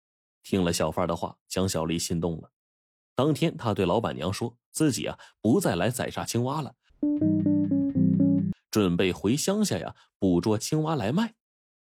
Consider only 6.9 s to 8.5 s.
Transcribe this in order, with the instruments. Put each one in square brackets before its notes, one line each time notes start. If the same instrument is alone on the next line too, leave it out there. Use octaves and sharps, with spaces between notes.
[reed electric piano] D4
G#2 E3 G3 D#4
D4
C#4
G#2 E3 G3 C4
C#4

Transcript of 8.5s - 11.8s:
准备回乡下呀捕捉青蛙来卖。